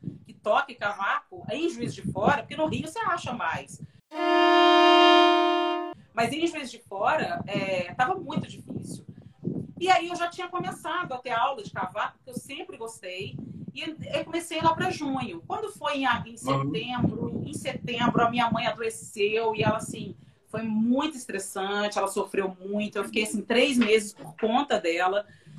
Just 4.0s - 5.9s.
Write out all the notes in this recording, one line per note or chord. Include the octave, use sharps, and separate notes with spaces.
D#4 F4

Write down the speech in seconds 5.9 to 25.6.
mas em Juiz de Fora estava é, muito difícil. E aí eu já tinha começado a ter aula de cavaco, que eu sempre gostei. E eu comecei lá para junho. Quando foi em, em setembro, em setembro a minha mãe adoeceu e ela assim, foi muito estressante, ela sofreu muito. Eu fiquei assim três meses por conta dela.